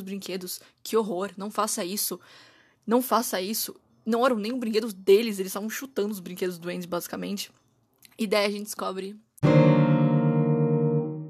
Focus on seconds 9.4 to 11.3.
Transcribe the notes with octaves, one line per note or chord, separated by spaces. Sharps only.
D3 D#3 F#3 A#3 D4 C5